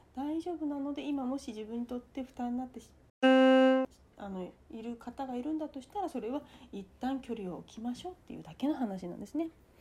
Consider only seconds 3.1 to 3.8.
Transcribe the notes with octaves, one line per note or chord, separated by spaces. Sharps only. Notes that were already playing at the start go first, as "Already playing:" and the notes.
C4